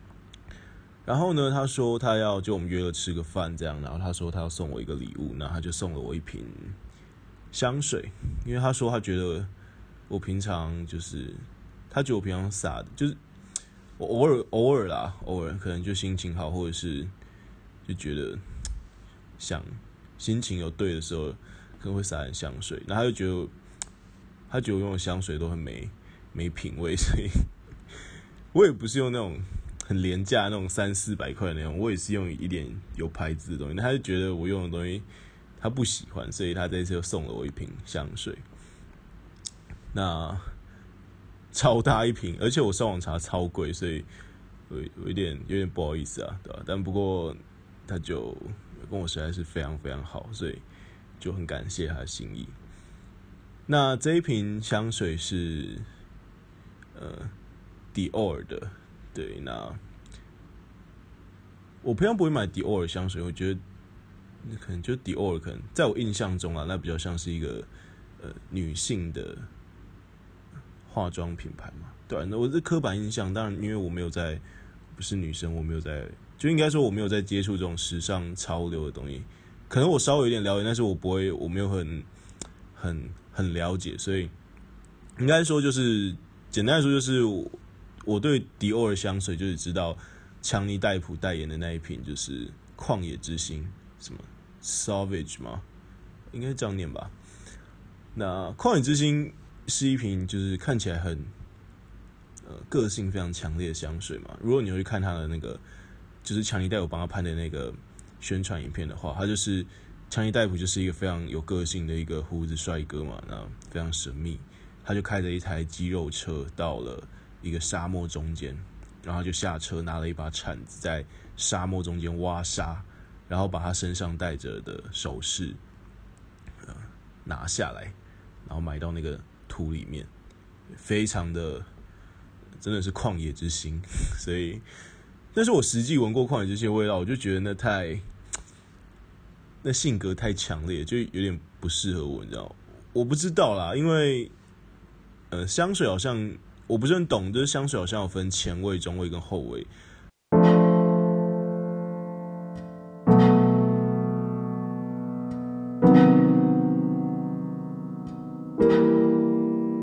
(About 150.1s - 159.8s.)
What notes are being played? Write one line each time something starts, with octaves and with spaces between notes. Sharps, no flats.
F3 A3 D4
B2 F#3 A3
C3 D#3 F#3 B3
E3 G3 A#3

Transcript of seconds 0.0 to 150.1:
然后呢，他说他要就我们约了吃个饭这样，然后他说他要送我一个礼物，那他就送了我一瓶香水，因为他说他觉得我平常就是他觉得我平常撒的，就是我偶尔偶尔啦，偶尔可能就心情好，或者是就觉得想。心情有对的时候，可能会撒点香水。那他就觉得，他觉得我用的香水都很没没品味，所以我也不是用那种很廉价那种三四百块那种，我也是用一点有牌子的东西。那他就觉得我用的东西他不喜欢，所以他这次又送了我一瓶香水。那超大一瓶，而且我上网查超贵，所以我有一点有点不好意思啊，对吧？但不过他就。跟我实在是非常非常好，所以就很感谢他的心意。那这一瓶香水是呃迪奥的，对。那我平常不会买迪奥的香水，我觉得那可能就迪奥可能在我印象中啊，那比较像是一个呃女性的化妆品牌嘛。对，那我这刻板印象，当然因为我没有在，不是女生，我没有在。就应该说我没有在接触这种时尚潮流的东西，可能我稍微有点了解，但是我不会，我没有很很很了解，所以应该说就是简单来说就是我，我对迪奥的香水就是知道强尼戴普代言的那一瓶就是旷野之心，什么 Savage 吗？应该这样念吧。那旷野之心是一瓶就是看起来很呃个性非常强烈的香水嘛。如果你会看它的那个。就是强尼戴普帮他拍的那个宣传影片的话，他就是强尼戴普就是一个非常有个性的一个胡子帅哥嘛，那非常神秘。他就开着一台肌肉车到了一个沙漠中间，然后就下车拿了一把铲子在沙漠中间挖沙，然后把他身上带着的首饰，呃，拿下来，然后埋到那个土里面，非常的真的是旷野之心，所以，但是我实际闻过旷野之心的味道，我就觉得那太。那性格太强烈，就有点不适合我，你知道？我不知道啦，因为呃，香水好像我不是很懂，就是香水好像有分前味、中味跟后味。